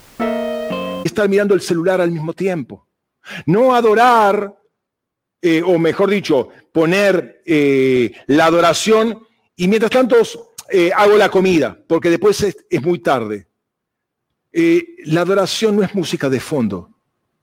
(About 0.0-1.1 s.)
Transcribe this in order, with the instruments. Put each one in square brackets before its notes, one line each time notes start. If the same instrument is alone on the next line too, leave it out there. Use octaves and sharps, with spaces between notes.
[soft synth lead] A#3 [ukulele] A4 A#4 E5 [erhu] D#5
[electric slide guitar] F#2 C5